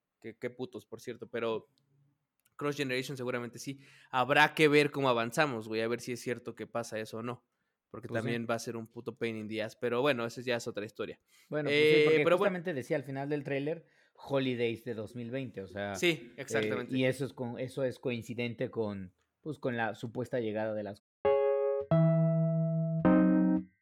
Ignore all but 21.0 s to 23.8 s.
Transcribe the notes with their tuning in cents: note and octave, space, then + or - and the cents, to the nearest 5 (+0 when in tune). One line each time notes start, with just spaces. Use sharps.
G#4 +0 C#5 -5
E3 -45 E5 +0
F#3 +0 C4 +0 D#4 +0